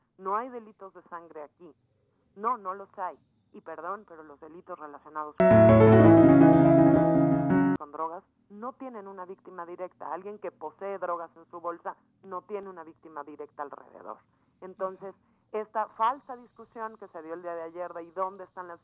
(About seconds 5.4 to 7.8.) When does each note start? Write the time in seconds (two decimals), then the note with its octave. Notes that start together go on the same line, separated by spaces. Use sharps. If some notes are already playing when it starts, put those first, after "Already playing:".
Already playing: F#3 E5
5.51 A2
5.69 A2 C#5
5.80 A4
5.87 A2
5.92 F#4
6.00 D#4
6.04 E3 E4
6.17 D#4
6.23 C#3
6.29 C#4
6.41 E3 D#4
6.53 D#4
6.59 C#3
6.65 E4
6.78 E3 D#4
6.86 C#4
6.93 E3 D#4
7.14 C#3
7.31 C#3
7.49 F#3 C#4